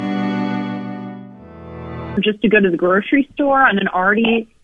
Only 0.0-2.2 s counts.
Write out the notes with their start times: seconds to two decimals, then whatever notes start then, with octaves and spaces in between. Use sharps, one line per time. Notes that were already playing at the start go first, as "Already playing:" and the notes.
Already playing: B2 G3 B3 D4 F#4
1.37 E2 B2 A3